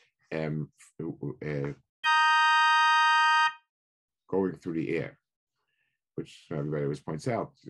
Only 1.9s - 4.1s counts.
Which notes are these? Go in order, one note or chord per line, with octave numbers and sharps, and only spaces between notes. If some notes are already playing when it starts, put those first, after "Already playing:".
A#5 D#6 G6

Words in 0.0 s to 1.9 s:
um, uh,